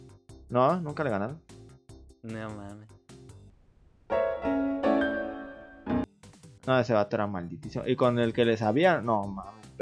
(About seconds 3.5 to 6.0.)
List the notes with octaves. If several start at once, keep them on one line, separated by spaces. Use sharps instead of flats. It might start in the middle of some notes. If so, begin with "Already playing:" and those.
A#4 C5 C#5 E5
C#4 A#4 E5
A3 C#4 E4 C#5 D5 F#5
G6
B1 F#2